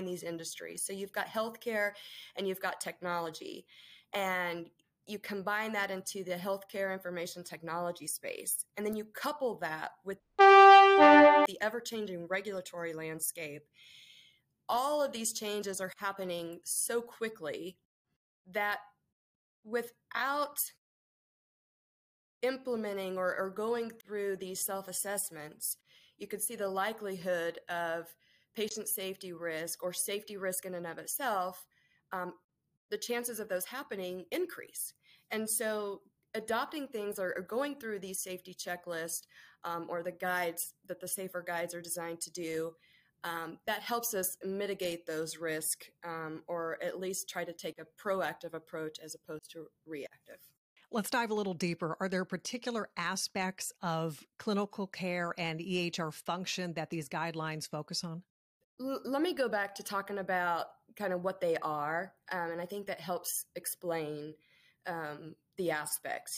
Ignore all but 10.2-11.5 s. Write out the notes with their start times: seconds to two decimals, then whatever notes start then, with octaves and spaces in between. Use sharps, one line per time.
10.40 G4
11.00 D4